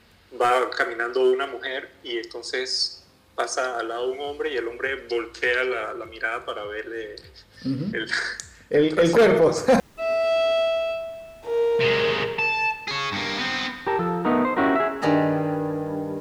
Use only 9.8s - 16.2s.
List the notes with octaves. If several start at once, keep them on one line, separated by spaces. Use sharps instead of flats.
E5
A#4
C3 G#3
A5
G#4 C#5
G2 A#3
B3 C4
G4 A#4 A5
F3 A4
A3 B3 D#4 A#4
C5
C#4 E4 F#4 G4 A#4
G#4 E5
G2 D#3 G3 G#4 A#5